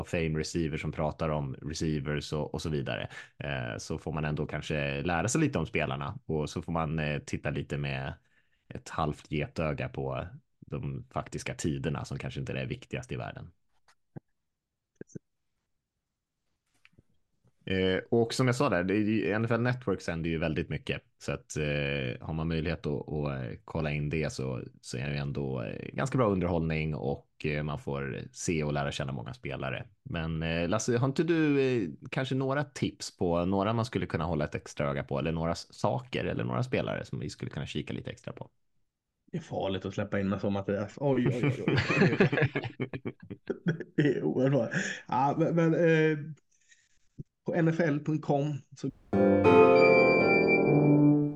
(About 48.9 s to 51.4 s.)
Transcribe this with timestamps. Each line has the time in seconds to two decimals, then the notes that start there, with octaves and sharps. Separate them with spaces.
49.13 G2 F3
49.44 C3 F3 A4 D#6
49.75 E1 D7
50.20 G3
50.67 D3